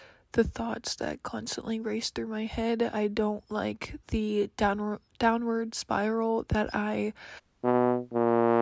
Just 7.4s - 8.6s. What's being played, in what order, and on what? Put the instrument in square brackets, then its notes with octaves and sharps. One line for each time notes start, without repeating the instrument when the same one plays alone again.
[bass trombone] B2
A#2